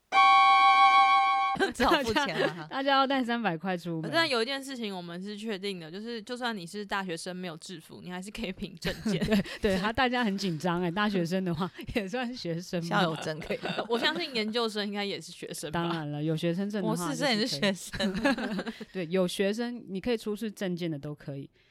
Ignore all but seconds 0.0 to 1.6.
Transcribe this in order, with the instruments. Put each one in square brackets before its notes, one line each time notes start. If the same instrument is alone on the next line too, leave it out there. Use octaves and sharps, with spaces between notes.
[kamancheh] G5 C#6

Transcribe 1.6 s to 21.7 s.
只好付钱了。大家要带三百块出门。但有一件事情我们是确定的，就是就算你是大学生没有制服，你还是可以凭证件。对对，他大家很紧张哎，大学生的话也算学生，校友证可以。我相信研究生应该也是学生。当然了，有学生证的话，博士生也是学生。对，有学生你可以出示证件的都可以。